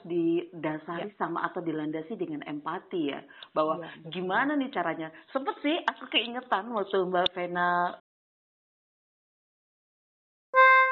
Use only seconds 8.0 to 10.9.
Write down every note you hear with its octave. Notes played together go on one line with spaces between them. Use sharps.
C5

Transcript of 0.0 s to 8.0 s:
didasari ya. sama atau dilandasi dengan empati ya bahwa ya, gimana nih caranya. Sempet sih aku keingetan waktu mbak Vena